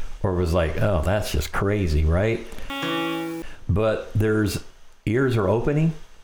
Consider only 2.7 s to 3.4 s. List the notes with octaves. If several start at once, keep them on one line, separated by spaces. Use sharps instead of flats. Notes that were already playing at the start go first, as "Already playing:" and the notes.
Already playing: C#4
E3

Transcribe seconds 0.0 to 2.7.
or it was like, oh, that's just crazy, right?